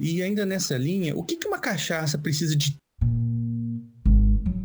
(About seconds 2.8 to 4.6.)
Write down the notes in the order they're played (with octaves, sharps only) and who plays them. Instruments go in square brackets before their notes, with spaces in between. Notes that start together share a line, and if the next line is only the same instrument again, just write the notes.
[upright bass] A#2
G#1
F#3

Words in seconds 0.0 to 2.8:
e ainda nessa linha, o que, que uma cachaça precisa de